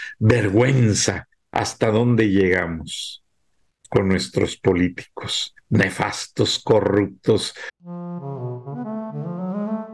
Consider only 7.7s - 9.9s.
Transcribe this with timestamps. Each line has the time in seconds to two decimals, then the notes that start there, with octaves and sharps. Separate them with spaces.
7.83 F3
8.20 C#3
8.38 B2
8.66 C#3
8.75 B3
8.84 A3
9.12 D3
9.26 F3
9.40 F#3
9.53 G#3
9.67 A3